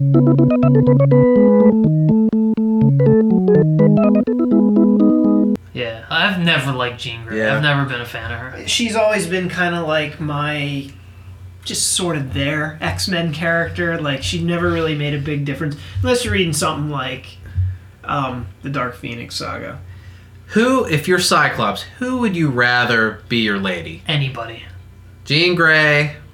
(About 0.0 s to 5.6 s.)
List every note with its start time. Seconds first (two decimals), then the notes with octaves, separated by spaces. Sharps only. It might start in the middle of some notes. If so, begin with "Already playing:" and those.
Already playing: C#3
0.14 B3 E4
0.27 E4
0.39 B3 E4
0.51 D#5
0.63 C#3 E5
0.75 A4
0.87 C#3 B4
1.00 C#5
1.11 B3 B4
1.36 G#3
1.60 A3
1.84 D#3
2.09 A3
2.33 A3
2.57 A3
2.81 C#3
3.00 B4
3.06 A3 A4
3.31 F#3
3.48 G#4
3.55 D#3 A4
3.79 G#3 B4
3.97 E5
4.03 B3 D#5
4.15 D#5
4.27 B3 A4
4.39 E4
4.51 G#3 E4
4.76 B3 E4
5.00 B3 D#4
5.24 G#3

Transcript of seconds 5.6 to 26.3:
Yeah, I've never liked Jean Grey. Yeah. I've never been a fan of her. She's always been kind of like my, just sort of there X Men character. Like she never really made a big difference unless you're reading something like, um, the Dark Phoenix saga. Who, if you're Cyclops, who would you rather be your lady? Anybody. Jean Grey